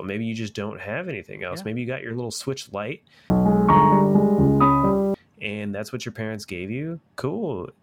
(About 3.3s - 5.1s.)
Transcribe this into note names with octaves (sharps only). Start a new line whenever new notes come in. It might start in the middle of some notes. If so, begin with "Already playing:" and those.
Already playing: B1
G#3
G1 A#5 C#6
G3
G#3
C#2
C#4 B5 D#6
G3